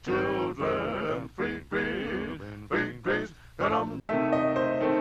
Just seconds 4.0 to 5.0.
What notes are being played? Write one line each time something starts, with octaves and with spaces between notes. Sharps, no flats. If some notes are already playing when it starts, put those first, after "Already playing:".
C3 D#3 A3 E5
D#5
C5
D#3 A3 C4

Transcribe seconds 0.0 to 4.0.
children, free grace, free grace. And I'm